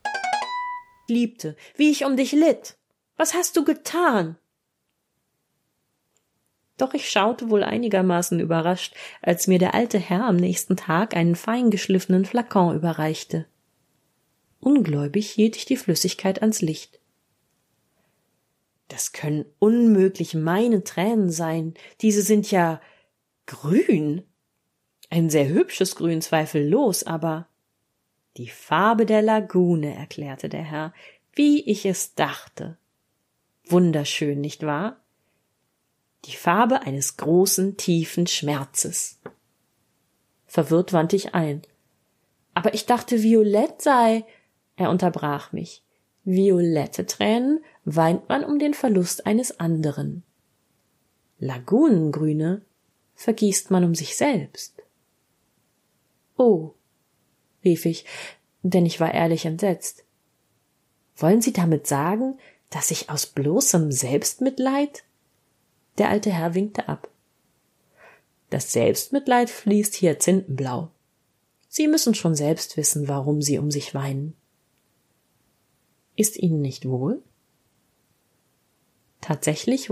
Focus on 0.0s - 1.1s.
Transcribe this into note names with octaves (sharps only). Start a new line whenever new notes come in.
G#5
G5
F#5
G#5
B5